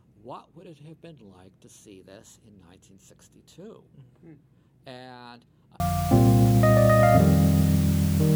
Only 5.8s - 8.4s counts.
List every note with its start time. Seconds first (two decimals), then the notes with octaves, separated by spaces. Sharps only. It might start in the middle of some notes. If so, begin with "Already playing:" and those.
Already playing: G1 F2 D3 F3 F5 D6
6.11 C2 A#2 G3 C4
6.63 D#5
6.77 D5
6.89 D#5
7.03 F5
7.15 F2 D#3 G3
8.20 D#3 G3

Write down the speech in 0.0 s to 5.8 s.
what would it have been like to see this in 1962? And uh,